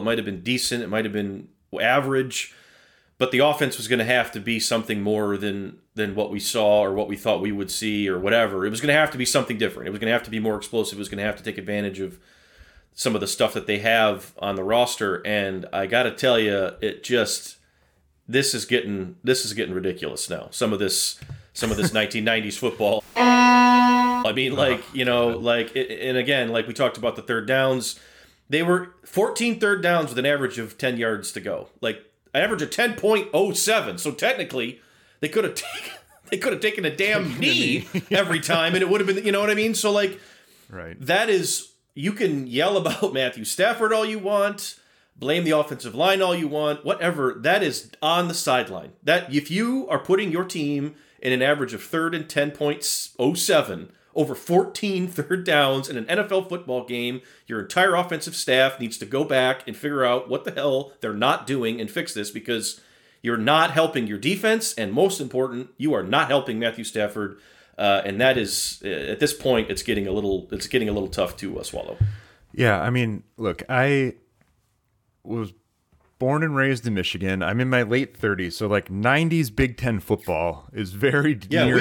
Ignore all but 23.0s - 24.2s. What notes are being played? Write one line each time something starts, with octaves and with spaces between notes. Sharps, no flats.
B3